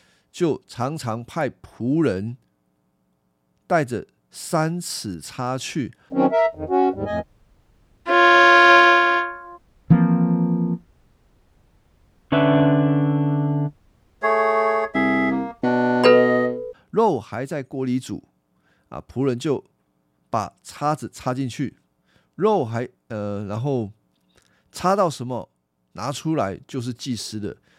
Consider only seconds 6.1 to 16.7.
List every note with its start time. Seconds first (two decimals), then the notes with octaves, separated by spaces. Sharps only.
6.13 D#3 F#3 C4 C#4
6.32 A#4 E5
6.55 F2 D#3
6.70 C#4 F#4
6.94 D#2 G#2 G3
7.06 F2 A2 D#5 G#5
8.09 F4 C#5
9.90 E3 F3 A#3 C4
12.32 D3 C#4 D4 B4 E5
14.22 A3 G#4 C#5
14.95 C2 G#4 E5
15.31 A#3
15.63 B2 D4
16.04 A4 B4 D#5 B5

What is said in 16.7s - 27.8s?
肉还在锅里煮，啊，仆人就把叉子插进去，肉还呃，然后插到什么拿出来就是祭司的。